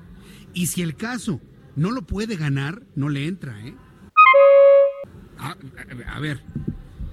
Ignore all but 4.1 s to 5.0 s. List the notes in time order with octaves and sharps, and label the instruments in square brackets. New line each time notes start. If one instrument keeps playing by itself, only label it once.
[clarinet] D#6
C6
C#5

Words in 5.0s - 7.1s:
a, ver,